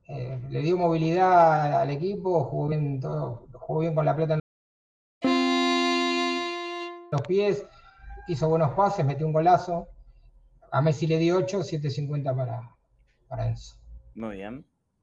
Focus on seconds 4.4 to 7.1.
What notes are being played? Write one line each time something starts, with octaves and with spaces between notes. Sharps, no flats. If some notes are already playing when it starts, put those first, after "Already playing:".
C4 F4